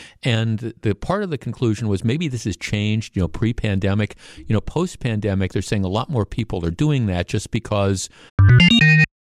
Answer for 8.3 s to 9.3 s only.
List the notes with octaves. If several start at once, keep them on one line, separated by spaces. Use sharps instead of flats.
G2
B2
F3
A#3
D#3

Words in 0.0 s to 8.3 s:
And the part of the conclusion was maybe this has changed, you know, pre-pandemic, you know, post-pandemic. They're saying a lot more people are doing that just because